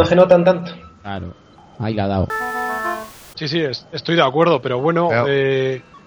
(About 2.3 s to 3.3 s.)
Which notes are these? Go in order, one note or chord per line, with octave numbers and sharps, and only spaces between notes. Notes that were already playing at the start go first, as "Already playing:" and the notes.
Already playing: A4
B3
B3
A3
F4